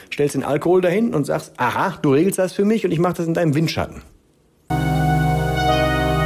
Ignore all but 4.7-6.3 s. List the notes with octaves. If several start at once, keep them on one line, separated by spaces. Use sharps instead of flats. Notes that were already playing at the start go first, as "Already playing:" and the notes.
Already playing: C2 C3 D#3 F#5
F#5
D#5